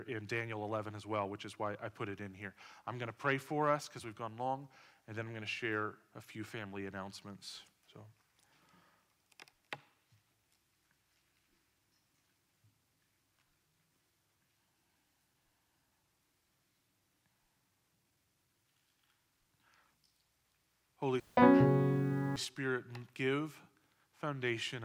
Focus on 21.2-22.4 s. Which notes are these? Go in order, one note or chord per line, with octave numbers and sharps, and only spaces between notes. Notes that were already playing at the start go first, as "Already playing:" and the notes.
B3
F#3 C#4
C#3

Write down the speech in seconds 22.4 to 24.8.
Spirit, give foundation